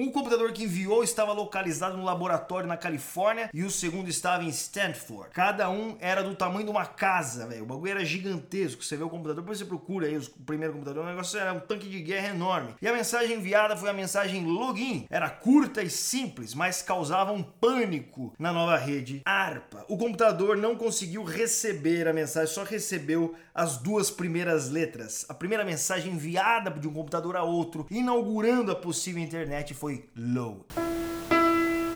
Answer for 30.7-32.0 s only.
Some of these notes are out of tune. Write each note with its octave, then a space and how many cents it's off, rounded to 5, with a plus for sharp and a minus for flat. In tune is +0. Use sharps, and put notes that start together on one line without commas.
E4 +25
E4 +15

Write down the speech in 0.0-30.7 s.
Um computador que enviou estava localizado no laboratório na Califórnia e o segundo estava em Stanford. Cada um era do tamanho de uma casa, velho. O bagulho era gigantesco. Você vê o computador, depois você procura aí o primeiro computador, o negócio era um tanque de guerra enorme. E a mensagem enviada foi a mensagem login. Era curta e simples, mas causava um pânico na nova rede ARPA. O computador não conseguiu receber a mensagem, só recebeu as duas primeiras letras. A primeira mensagem enviada de um computador a outro, inaugurando a possível internet, foi low,